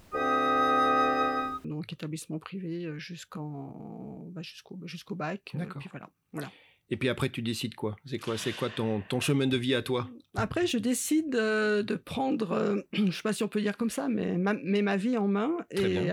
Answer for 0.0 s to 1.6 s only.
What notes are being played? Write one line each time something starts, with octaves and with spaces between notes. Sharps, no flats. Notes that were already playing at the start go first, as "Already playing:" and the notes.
D2 C4 G4 D#6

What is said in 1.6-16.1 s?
donc établissement privé jusqu'en bah, jusqu'au jusqu'au bac. D'accord. puis voilà. voilà. Et puis après, tu décides quoi? C'est quoi, c'est quoi ton, ton chemin de vie à toi? Après, je décide euh, de prendre, euh, je sais pas si on peut dire comme ça, mais ma, mais ma vie en main. Très et bien.